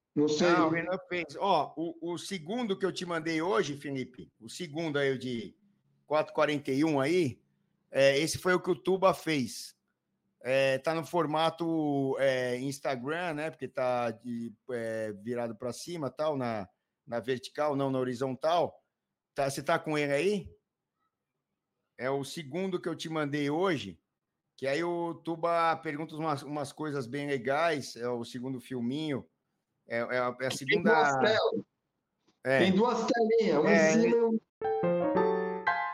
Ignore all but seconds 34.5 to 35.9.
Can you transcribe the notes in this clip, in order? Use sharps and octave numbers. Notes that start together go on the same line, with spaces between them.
A4 G5
F3 C5
D#4 C#5 F5
F#3 E4 G4 A4 A5 D#6
F5 G#5 A5 C6 G6 B6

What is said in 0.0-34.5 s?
Não sei. Não, o Renan fez. Ó, o, o segundo que eu te mandei hoje, Felipe, o segundo aí, o de 441 aí, é, esse foi o que o Tuba fez. É, tá no formato é, Instagram, né? Porque tá de, é, virado para cima, tal, na, na vertical, não na horizontal. Tá, você tá com ele aí? É o segundo que eu te mandei hoje. Que aí o Tuba pergunta umas, umas coisas bem legais. É o segundo filminho. É, é a, é a Tem duas segunda. telas. É, Tem duas telinhas, É, em cima e uma.